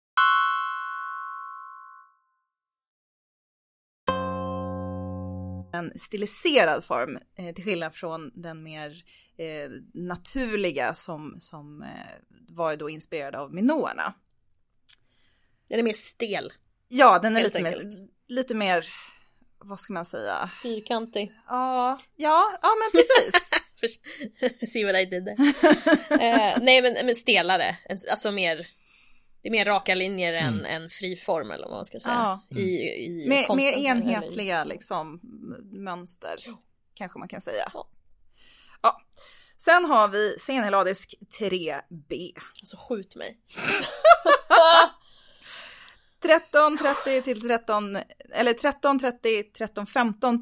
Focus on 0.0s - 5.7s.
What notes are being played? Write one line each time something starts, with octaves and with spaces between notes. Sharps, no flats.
C6 C#6 E6 F#6
F#2 C5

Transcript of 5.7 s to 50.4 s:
en stiliserad form eh, till skillnad från den mer eh, naturliga som, som eh, var då inspirerad av minoerna. Den är mer stel. Ja, den är lite enkelt. mer, lite mer, vad ska man säga? Fyrkantig. Ja, ja, ja men precis. See what I did there. eh, nej men, men stelare, alltså mer det är mer raka linjer än, Mm. än fri form eller vad man ska säga. Ja. I, i mer, konsten, mer eller i- enhetliga liksom m- mönster, kanske man kan säga. Ja. Ja. Sen har vi senheladisk 3B. Alltså skjut mig. 1330 till 13, eller 1330, 1315